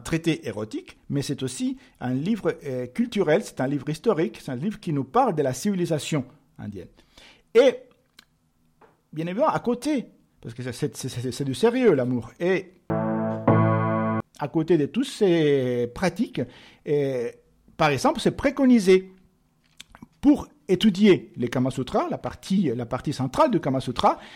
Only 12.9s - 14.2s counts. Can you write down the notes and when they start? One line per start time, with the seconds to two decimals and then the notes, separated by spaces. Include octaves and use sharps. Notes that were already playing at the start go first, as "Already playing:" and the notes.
Already playing: A2 E3
13.48 A2 E3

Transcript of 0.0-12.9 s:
traité érotique, mais c'est aussi un livre euh, culturel, c'est un livre historique, c'est un livre qui nous parle de la civilisation indienne. Et, bien évidemment, à côté, parce que c'est du sérieux l'amour, et